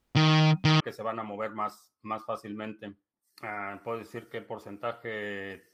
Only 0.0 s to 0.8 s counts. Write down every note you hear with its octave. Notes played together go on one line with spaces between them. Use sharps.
D#3
D#3